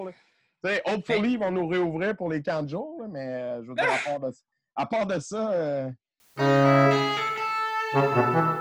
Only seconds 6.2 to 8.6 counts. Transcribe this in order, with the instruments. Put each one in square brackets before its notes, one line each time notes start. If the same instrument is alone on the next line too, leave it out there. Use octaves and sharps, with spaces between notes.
[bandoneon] C#3 [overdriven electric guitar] D#4
[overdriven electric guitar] E4
G#4
A4
A4
[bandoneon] C#3
B2
E3